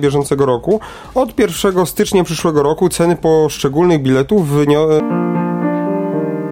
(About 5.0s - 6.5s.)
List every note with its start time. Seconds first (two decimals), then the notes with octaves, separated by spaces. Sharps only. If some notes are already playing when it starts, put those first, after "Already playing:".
Already playing: A#3 D4
5.10 F3
5.35 F3
5.62 D4
5.86 G3
6.13 D#3